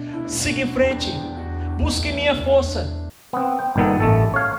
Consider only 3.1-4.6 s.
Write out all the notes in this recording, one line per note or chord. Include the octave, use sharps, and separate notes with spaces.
B3 C4
G5
G1 A#2 D#3 B3 A4
A1 A3 A4
C#5 F5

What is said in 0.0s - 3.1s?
Siga em frente. Busque minha força.